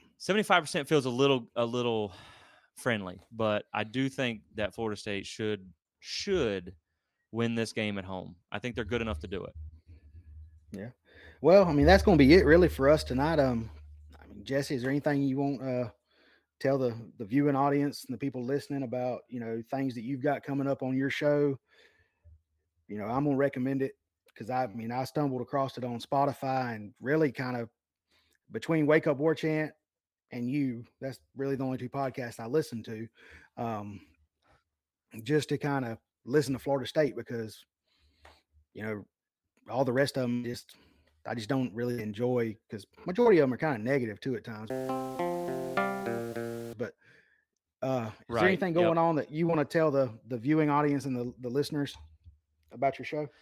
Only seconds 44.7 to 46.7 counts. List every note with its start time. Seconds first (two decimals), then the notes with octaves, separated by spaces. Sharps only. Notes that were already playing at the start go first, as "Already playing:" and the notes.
Already playing: C3
44.89 C4
45.19 F3
45.48 C3
45.77 G3 D5 F5
46.06 A#2
46.36 A#2